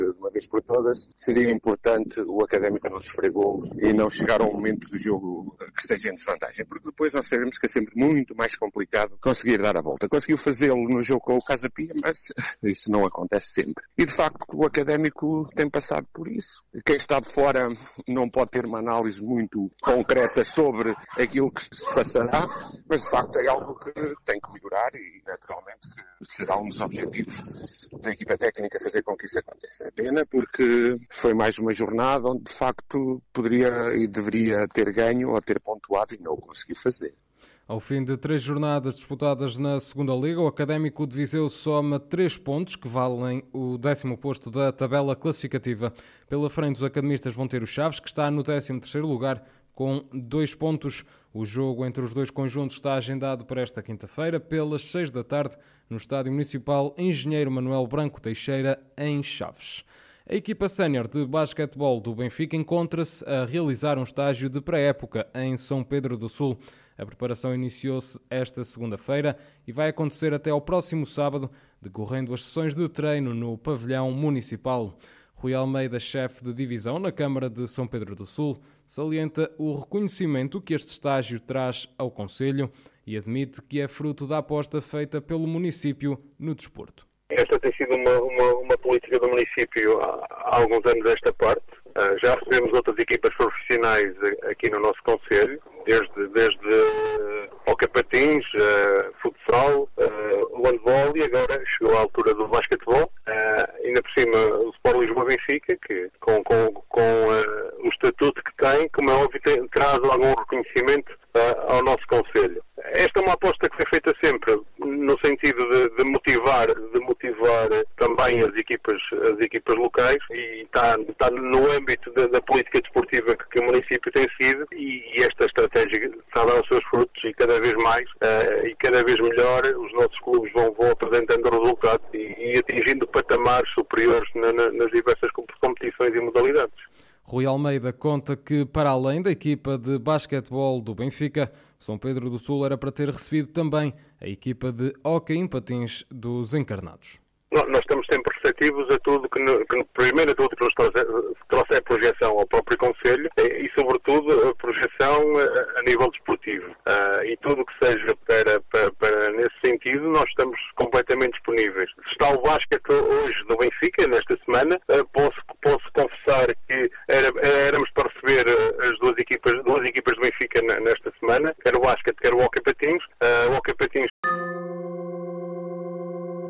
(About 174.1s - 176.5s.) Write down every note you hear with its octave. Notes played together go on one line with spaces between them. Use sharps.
F3 F#4 C5 D#6 A6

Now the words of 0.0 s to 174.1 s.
de uma vez por todas seria importante o Académico não sofrer gols e não chegar ao momento do jogo que esteja em desvantagem, porque depois nós sabemos que é sempre muito mais complicado conseguir dar a volta. Conseguiu fazê-lo no jogo com o Casa Pia, mas isso não acontece sempre. E de facto o Académico tem passado por isso. Quem está de fora não pode ter uma análise muito concreta sobre aquilo que se passará, mas de facto é algo que tem que melhorar e naturalmente será um dos objetivos da equipa técnica fazer com que isso aconteça. É pena porque foi mais uma jornada onde de facto poderia e deveria ter ganho ou ter pontuado e não o conseguiu fazer. Ao fim de três jornadas disputadas na segunda Liga, o Académico de Viseu soma três pontos, que valem o décimo posto da tabela classificativa. Pela frente, os academistas vão ter o Chaves, que está no décimo terceiro lugar, com dois pontos. O jogo entre os dois conjuntos está agendado para esta quinta-feira, pelas seis da tarde, no Estádio Municipal Engenheiro Manuel Branco Teixeira, em Chaves. A equipa sénior de basquetebol do Benfica encontra-se a realizar um estágio de pré-época em São Pedro do Sul. A preparação iniciou-se esta segunda-feira e vai acontecer até ao próximo sábado, decorrendo as sessões de treino no pavilhão municipal. Rui Almeida, chefe de divisão na Câmara de São Pedro do Sul, salienta o reconhecimento que este estágio traz ao Conselho e admite que é fruto da aposta feita pelo município no desporto. Esta tem sido uma, uma, uma política do município há, há alguns anos desta parte. Uh, já recebemos outras equipas profissionais aqui no nosso Conselho, desde, desde uh, Hockey Patins, uh, futsal, uh, handball e agora chegou a altura do basquetebol. Ainda por cima o Sport Lisboa Benfica, que com, com, com o estatuto que tem, como é óbvio, tem, traz algum reconhecimento ao nosso Conselho. Esta é uma aposta que foi feita sempre no sentido de, de, motivar, de motivar também as equipas, as equipas locais e está, está no âmbito da, da política desportiva que, que, o município tem sido e, e esta estratégia está a dar os seus frutos e cada vez mais uh, e cada vez melhor os nossos clubes vão, vão apresentando resultados e, e atingindo patamares superiores na, na, nas diversas competições e modalidades. Rui Almeida conta que, para além da equipa de basquetebol do Benfica, São Pedro do Sul era para ter recebido também a equipa de hockey em patins dos encarnados. Nós estamos sempre receptivos a tudo que, que primeiro, a tudo que nos trouxer projeção ao próprio Conselho e, sobretudo, a projeção a, a nível desportivo. Uh, e tudo que seja para, para, para, nesse sentido, nós estamos completamente disponíveis. Se está o basquete hoje no Benfica, nesta semana, uh, posso, posso confessar que era, éramos para receber ah, as duas equipas, duas equipas do Benfica nesta semana, quer o basquete, quer o hockey patins. Uh, o hockey patins